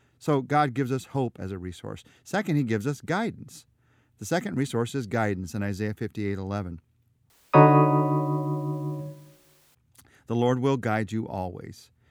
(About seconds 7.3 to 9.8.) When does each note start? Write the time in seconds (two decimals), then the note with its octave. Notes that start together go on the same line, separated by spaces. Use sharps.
7.54 D3 D#4 F#4 C#5 B5 D#6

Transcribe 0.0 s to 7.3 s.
So God gives us hope as a resource. Second, he gives us guidance. The second resource is guidance in Isaiah 58:11.